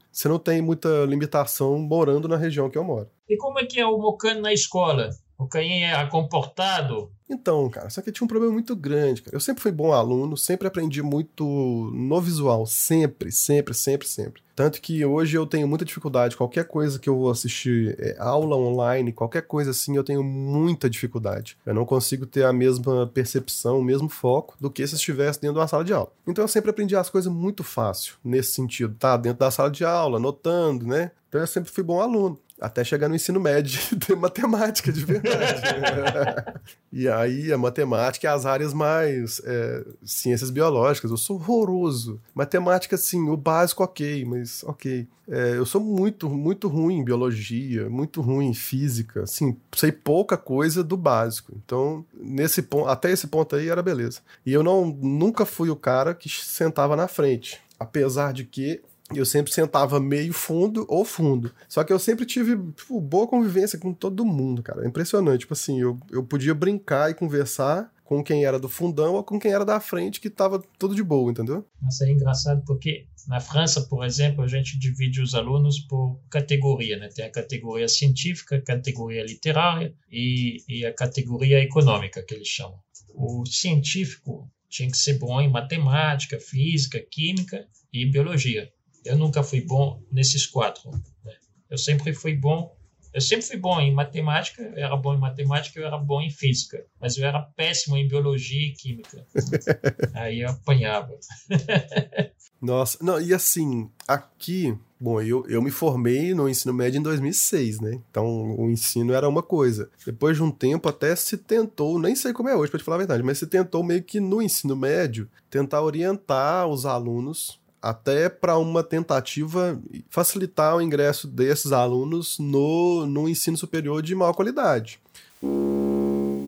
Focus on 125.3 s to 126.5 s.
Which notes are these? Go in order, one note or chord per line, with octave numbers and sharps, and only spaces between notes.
C#2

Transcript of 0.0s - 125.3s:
Você não tem muita limitação morando na região que eu moro. E como é que é o Mocano na escola? O Caim é comportado? Então, cara, só que tinha um problema muito grande, cara. Eu sempre fui bom aluno, sempre aprendi muito no visual, sempre, sempre, sempre, sempre. Tanto que hoje eu tenho muita dificuldade. Qualquer coisa que eu vou assistir, é, aula online, qualquer coisa assim, eu tenho muita dificuldade. Eu não consigo ter a mesma percepção, o mesmo foco do que se estivesse dentro de uma sala de aula. Então eu sempre aprendi as coisas muito fácil, nesse sentido, tá? Dentro da sala de aula, anotando, né? Então eu sempre fui bom aluno até chegar no ensino médio de matemática de verdade. e aí a matemática é as áreas mais é, ciências biológicas. Eu sou horroroso. Matemática, sim, o básico, ok, mas ok. É, eu sou muito, muito ruim em biologia, muito ruim em física. Assim, sei pouca coisa do básico. Então, nesse ponto, até esse ponto aí era beleza. E eu não nunca fui o cara que sentava na frente. Apesar de que eu sempre sentava meio fundo ou fundo. Só que eu sempre tive tipo, boa convivência com todo mundo, cara. É impressionante. Tipo assim, eu, eu podia brincar e conversar com quem era do fundão ou com quem era da frente, que tava tudo de boa, entendeu? Isso é engraçado porque na França, por exemplo, a gente divide os alunos por categoria, né? Tem a categoria científica, a categoria literária e, e a categoria econômica, que eles chamam. O científico tinha que ser bom em matemática, física, química e biologia. Eu nunca fui bom nesses quatro. Né? Eu sempre fui bom. Eu sempre fui bom em matemática, eu era bom em matemática, eu era bom em física, mas eu era péssimo em biologia e química. Aí eu apanhava. Nossa, não, e assim, aqui, bom, eu, eu me formei no ensino médio em 2006, né? Então o ensino era uma coisa. Depois de um tempo até se tentou, nem sei como é hoje, para te falar a verdade, mas se tentou meio que no ensino médio tentar orientar os alunos até para uma tentativa facilitar o ingresso desses alunos no, no ensino superior de maior qualidade.